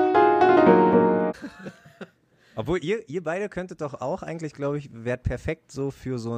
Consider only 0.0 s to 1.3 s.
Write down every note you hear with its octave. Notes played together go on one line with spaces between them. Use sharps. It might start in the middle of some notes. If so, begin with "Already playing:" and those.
Already playing: D#4 F#4
F4 G#4
F#4
F4
D#4 F#4
F#3 A#3
F#3 A#3